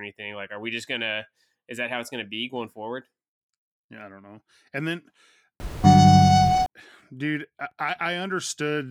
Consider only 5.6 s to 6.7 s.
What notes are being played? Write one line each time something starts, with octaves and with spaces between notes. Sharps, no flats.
G2 D3 F#3 F#5